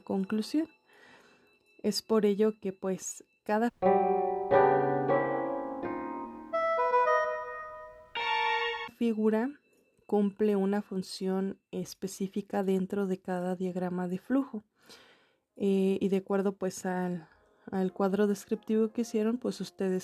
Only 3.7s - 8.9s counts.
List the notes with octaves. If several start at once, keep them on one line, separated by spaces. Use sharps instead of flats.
F#3 G3
C#3 B3 D4 G4
A#3 C4 C#4 E4
D#4 F4
E5
B4
B4
D#5
A#4 A5 C#6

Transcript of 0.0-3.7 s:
conclusión. Es por ello que pues cada